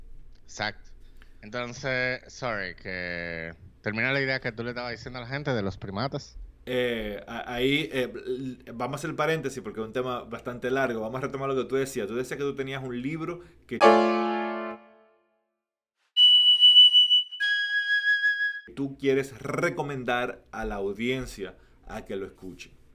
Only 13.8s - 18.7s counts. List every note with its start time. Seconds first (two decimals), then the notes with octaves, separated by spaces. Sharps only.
13.81 A3 F4 C#5 D5 G#5
16.17 F#7
17.40 G#6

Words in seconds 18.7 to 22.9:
tú quieres recomendar a la audiencia a que lo escuche.